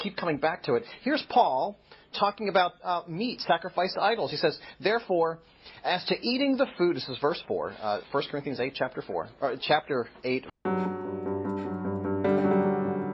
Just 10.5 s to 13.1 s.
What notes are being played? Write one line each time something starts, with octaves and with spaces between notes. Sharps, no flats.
G2 F#3
F#3
G2
G2
G2
F#3
G2
G2
D3 G3
G3
F#3
G3
F#3
D3